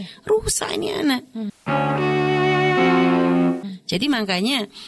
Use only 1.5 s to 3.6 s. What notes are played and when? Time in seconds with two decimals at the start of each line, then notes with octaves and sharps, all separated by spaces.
1.68 D2 C#4
1.99 F#4
2.77 F3 C4